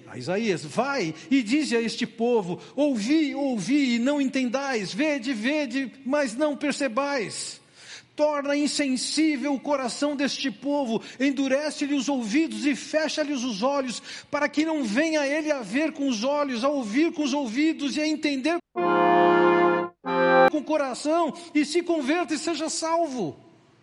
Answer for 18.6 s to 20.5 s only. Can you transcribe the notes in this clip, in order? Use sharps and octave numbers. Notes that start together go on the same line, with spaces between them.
G#2 F3 A#3 F4
F3 C4 G4